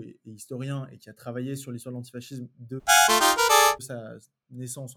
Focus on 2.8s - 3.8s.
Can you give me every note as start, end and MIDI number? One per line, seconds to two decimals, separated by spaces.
2.88 3.05 77
2.88 3.05 78
2.88 3.05 80
3.09 3.19 57
3.09 3.19 65
3.20 3.32 63
3.20 3.32 65
3.20 3.32 67
3.38 3.48 70
3.38 3.48 71
3.49 3.69 68
3.49 3.69 69
3.49 3.69 74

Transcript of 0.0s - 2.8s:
est, historien et qui a travaillé sur l'histoire de l'antifascisme de